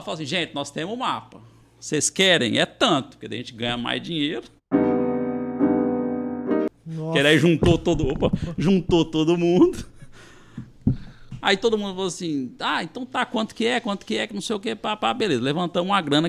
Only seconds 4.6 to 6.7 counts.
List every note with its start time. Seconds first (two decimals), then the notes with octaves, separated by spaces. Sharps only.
4.71 F2 D3 G3 B3 D#4
5.59 F2 D3 G3 B3 D#4
6.47 G3 A#3 D#4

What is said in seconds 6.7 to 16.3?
Nossa. Que daí juntou todo, opa, juntou todo mundo. Aí todo mundo falou assim: ah, então tá, quanto que é, quanto que é, que não sei o que, pá, pá, beleza. Levantamos uma grana